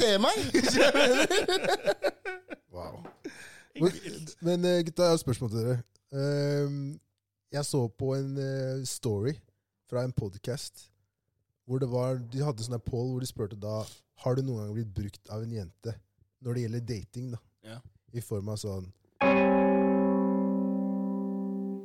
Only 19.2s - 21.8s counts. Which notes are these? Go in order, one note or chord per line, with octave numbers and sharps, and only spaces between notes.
G3 C4 C#5 G#5